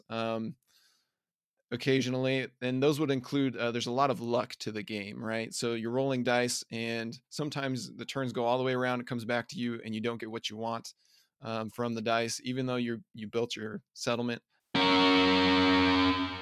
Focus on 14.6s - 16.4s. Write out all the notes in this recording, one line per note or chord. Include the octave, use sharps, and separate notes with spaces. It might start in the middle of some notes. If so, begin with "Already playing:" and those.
C#4 A#4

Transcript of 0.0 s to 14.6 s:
Um, occasionally, and those would include uh, there's a lot of luck to the game, right? So you're rolling dice, and sometimes the turns go all the way around, it comes back to you, and you don't get what you want um, from the dice, even though you you built your settlement